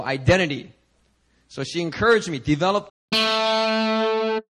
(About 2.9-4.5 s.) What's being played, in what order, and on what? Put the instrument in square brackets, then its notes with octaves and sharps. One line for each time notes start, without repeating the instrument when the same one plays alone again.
[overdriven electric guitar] A3